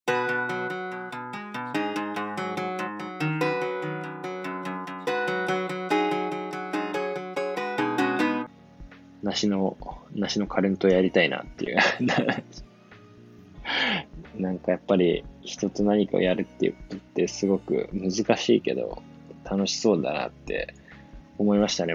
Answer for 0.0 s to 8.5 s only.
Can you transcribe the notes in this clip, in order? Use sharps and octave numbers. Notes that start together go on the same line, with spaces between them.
B2 F#4 B4
B2
F#3
F#3
B2
B2
G#3
B2
G#2 D#4 G#4
G#2
G#2
F#3
F#3
G#2
F#3
D#3
F#2 F#4 B4
F#3
D#3
F#2
F#3
F#2
F#2
F#2
G#2 F#4 B4
F#3
F#3
F#3
F#3 D#4 G#4
F#3
F#3
F#3
G#2 D#4 G#4
F#3 G#4 C#5
F#3
F#3 G#4 C#5
G#3 F#4 B4
B2 D#4 G#4
G#3 C#4 F#4
B2 B3 D#4